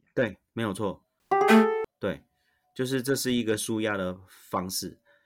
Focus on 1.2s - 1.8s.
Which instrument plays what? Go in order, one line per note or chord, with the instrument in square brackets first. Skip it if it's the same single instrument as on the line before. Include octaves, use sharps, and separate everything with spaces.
[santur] G4
G#4
[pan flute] A3 [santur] A4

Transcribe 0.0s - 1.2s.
对，没有错，